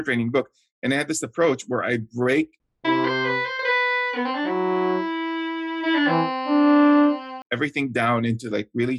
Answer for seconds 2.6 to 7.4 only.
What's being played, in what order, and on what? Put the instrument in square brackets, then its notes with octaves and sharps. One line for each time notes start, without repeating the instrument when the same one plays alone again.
[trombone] C3 [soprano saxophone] E4
[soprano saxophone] C5
B4
C5
C5
B4
B3
C4
D4
[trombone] F#3 [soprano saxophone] E4
[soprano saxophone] E4
D4
[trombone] E3 [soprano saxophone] C4
[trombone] D4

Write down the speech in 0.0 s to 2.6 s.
training book. And I had this approach where I break